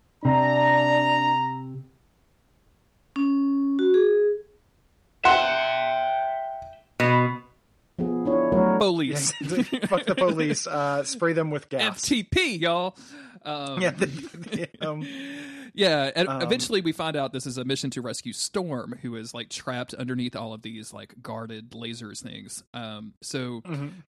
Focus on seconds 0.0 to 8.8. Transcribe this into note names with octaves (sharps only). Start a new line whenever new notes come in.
C3 D4 A#5
C#4
F#4
G#4
E5 F#5 G5 C6
B2
F3 B3 G#4
D4 E4 C#5
F#3 A3 D4 F#4 A#4 C#5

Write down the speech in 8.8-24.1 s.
police. Fuck the police. Uh, spray them with gas. FTP, y'all. Um, Yeah. the- the, um, Yeah, and Um, eventually we find out this is a mission to rescue Storm, who is like trapped underneath all of these like guarded lasers things. Um, so mhm.